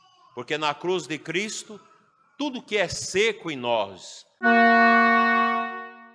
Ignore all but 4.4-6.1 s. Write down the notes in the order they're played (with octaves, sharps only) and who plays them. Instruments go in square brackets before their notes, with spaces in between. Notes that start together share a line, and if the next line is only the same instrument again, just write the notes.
[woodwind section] A#3 F#4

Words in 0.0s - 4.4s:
Porque na cruz de Cristo, tudo que é seco em nós,